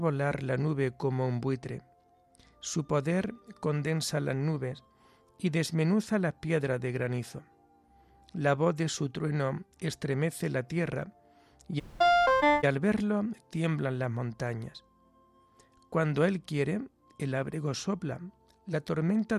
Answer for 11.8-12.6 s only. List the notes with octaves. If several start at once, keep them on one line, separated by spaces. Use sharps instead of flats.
F5
C5
D4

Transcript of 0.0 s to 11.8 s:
volar la nube como un buitre. Su poder condensa las nubes y desmenuza las piedras de granizo. La voz de su trueno estremece la tierra y